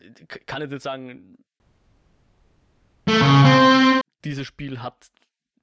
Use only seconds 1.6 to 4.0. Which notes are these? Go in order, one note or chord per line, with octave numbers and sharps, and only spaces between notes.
A3
C#3
C4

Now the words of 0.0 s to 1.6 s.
kann ich jetzt sagen,